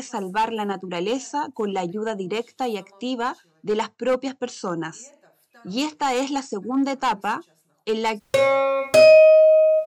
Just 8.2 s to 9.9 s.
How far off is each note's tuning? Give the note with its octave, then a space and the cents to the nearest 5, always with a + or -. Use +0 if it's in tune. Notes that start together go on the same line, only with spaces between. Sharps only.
C#4 -35
D#5 +15